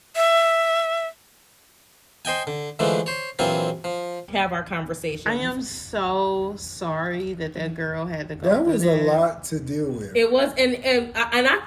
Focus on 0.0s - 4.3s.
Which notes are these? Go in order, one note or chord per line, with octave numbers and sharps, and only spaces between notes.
E5
C5 D#5 G5 G#5
D3
D3 E3 F3 G#3 A3 D4
C5 C#5
A#1 E3 F#3 C4 F4 G#5
F3